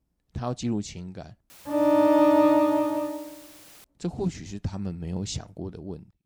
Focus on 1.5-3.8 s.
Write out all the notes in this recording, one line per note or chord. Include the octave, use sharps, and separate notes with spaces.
D4 D#4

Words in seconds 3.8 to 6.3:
这或许是他们没有想过的问题。